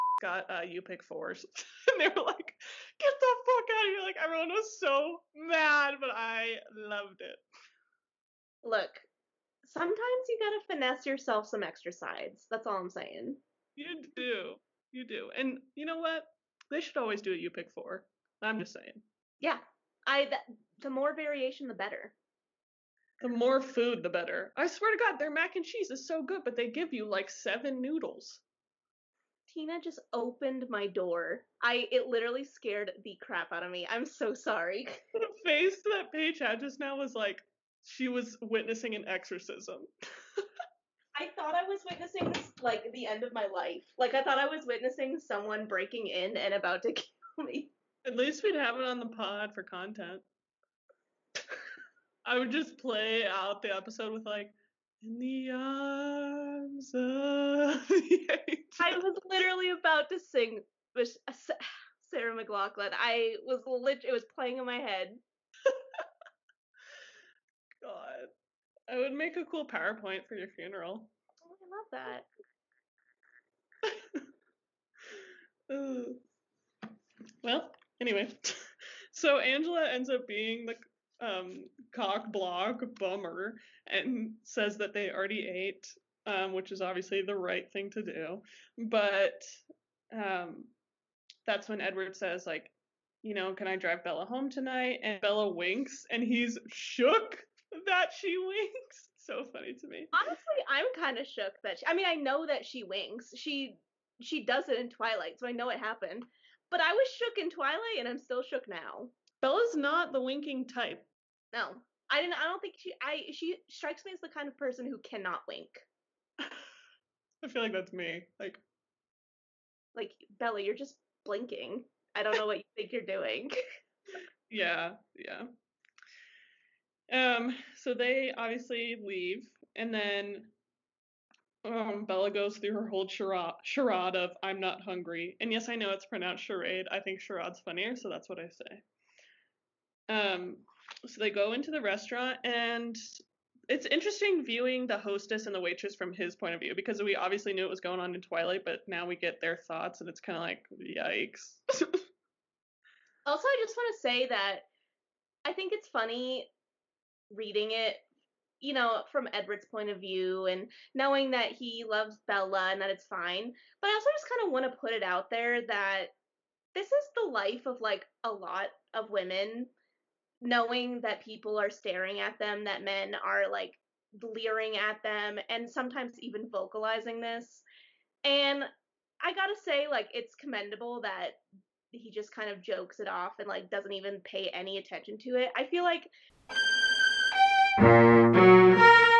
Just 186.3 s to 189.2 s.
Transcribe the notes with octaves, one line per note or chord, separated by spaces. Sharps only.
G6
G5
A#2
F#3
A#4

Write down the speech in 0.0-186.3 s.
got uh, you pick fours. and they were like, get the fuck out of here. Like everyone was so mad, but I loved it look, sometimes you gotta finesse yourself some extra sides. That's all I'm saying. You do. You do. And you know what? They should always do a you pick four. I'm just saying. Yeah. I th- the more variation the better. The more food the better. I swear to god, their mac and cheese is so good, but they give you like seven noodles. Tina just opened my door. I it literally scared the crap out of me. I'm so sorry. the face that Paige had just now was like, she was witnessing an exorcism. I thought I was witnessing like the end of my life. Like I thought I was witnessing someone breaking in and about to kill me. At least we'd have it on the pod for content. I would just play out the episode with like in the arms of the angel. I was literally about to sing with uh, Sarah McLachlan. I was lit. It was playing in my head. God. I would make a cool PowerPoint for your funeral. Oh, I love that. well, anyway. So Angela ends up being the um, cock block bummer and says that they already ate, um, which is obviously the right thing to do. But um, that's when Edward says, like, you know, can I drive Bella home tonight? And Bella winks and he's shook that she winks. So funny to me. Honestly, I'm kind of shook that she, I mean, I know that she winks. She she does it in Twilight, so I know it happened. But I was shook in Twilight and I'm still shook now. Bella's not the winking type. No. I didn't I don't think she I she strikes me as the kind of person who cannot wink. I feel like that's me. Like like Bella, you're just blinking. I don't know what you think you're doing. yeah, yeah. Um, so they obviously leave, and then um, Bella goes through her whole charade, charade of "I'm not hungry," and yes, I know it's pronounced charade. I think charade's funnier, so that's what I say. Um, so they go into the restaurant, and it's interesting viewing the hostess and the waitress from his point of view because we obviously knew it was going on in Twilight, but now we get their thoughts, and it's kind of like, yikes. also, I just want to say that I think it's funny reading it you know, from Edward's point of view and knowing that he loves Bella and that it's fine. But I also just kind of want to put it out there that this is the life of like a lot of women knowing that people are staring at them, that men are like leering at them, and sometimes even vocalizing this. And I gotta say, like, it's commendable that he just kind of jokes it off and like doesn't even pay any attention to it. I feel like